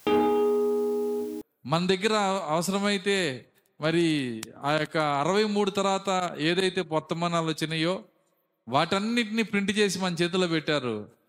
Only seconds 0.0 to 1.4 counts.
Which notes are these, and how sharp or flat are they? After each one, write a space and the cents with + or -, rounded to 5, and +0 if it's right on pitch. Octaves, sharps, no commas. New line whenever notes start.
B3 -30 D#4 +5 G#4 +0